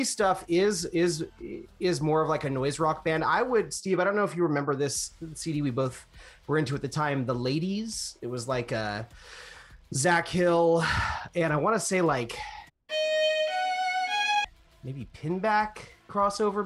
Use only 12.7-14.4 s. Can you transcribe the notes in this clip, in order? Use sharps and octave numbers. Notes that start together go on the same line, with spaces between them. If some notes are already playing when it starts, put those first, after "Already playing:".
D#5
F#5
G#5